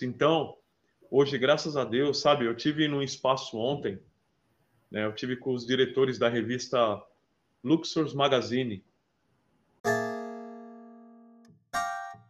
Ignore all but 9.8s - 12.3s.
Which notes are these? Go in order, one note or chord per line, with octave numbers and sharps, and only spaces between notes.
A#3 G#4 E5 A5
F5 G5 A#5 C#6 D6